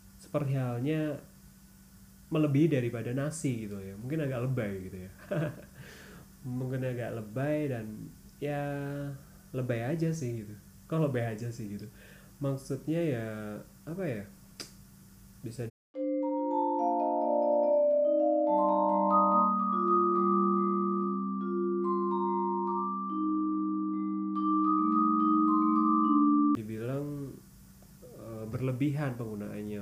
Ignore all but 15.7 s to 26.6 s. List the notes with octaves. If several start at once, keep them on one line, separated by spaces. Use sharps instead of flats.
D4 C5
A#5
F4
A5
A#3 F5
D#5
A#3 D5
D5
C4 D5
D#5
D#4
F5
G3 A5
C6
A#5
G3 C6
D#6
A#3 D#6
D6
F4
D#6
G3 D6
G3
C4
F4
G3 C6
A#5
G3
C4 D6
D#4
G3
G3
D#4 D6
D#6
A3
D#6
D#4 D#6
C6
A3
D6
D4